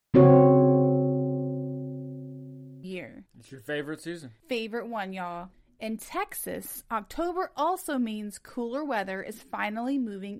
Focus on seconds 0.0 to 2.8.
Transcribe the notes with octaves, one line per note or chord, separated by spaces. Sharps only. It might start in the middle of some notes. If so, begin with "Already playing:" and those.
C#3 C4 F#4 C#5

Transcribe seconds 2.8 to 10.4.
year It's your favorite season. favorite one, y'all. In Texas, October also means cooler weather is finally moving